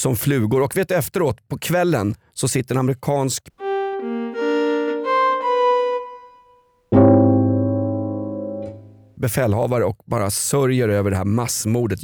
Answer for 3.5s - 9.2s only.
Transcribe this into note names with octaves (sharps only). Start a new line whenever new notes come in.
G4
A#3
D4 A#4
C5
B4 B5
G#2 C4 E4 G4 C#5